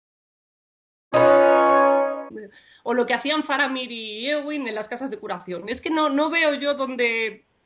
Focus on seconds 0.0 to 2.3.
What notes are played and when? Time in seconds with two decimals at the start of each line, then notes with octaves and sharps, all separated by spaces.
1.14 C#4 D#4 F4 B4 C#5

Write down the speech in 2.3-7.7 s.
o, lo que hacían Faramir y Eowyn en las casas de curación. Es que no, no veo yo dónde,